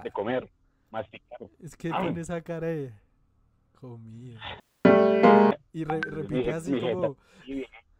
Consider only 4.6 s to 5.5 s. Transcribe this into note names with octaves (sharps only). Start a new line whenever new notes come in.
G3 A3
G#3 A#3